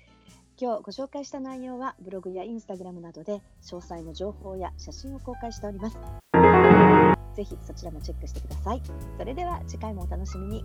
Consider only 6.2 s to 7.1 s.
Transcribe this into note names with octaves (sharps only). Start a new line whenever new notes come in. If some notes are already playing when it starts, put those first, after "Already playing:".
F2 A#4
G#4
F#4
G#4
D#3 F#3
G#4
A#4